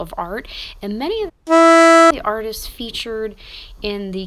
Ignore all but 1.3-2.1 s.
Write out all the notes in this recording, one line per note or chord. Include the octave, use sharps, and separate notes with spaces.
E4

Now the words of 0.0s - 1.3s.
of Art, and many of